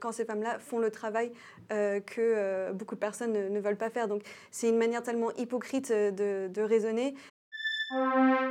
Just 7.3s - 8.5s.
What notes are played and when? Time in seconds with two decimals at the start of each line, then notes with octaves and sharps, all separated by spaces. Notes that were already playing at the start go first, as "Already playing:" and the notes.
7.52 A6
7.90 C4